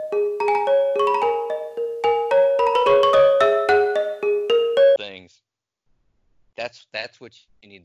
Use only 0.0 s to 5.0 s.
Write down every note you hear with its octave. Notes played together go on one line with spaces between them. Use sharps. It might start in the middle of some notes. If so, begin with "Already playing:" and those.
Already playing: D#5
G#4
G#4 A#5
G#5
A#5
C#5
G#4 C#6
B5
A#5
A#4 G#5
D#5
A#4
A#4 G#5
C#5 A#5
A#4 B5
A#5
B4 B5
G#4 C#5 C#6
C#6
C#5 D#5 D#6
G#4 E5 E6
G#4 F#5 F#6
D#5
G#4
A#4
C#5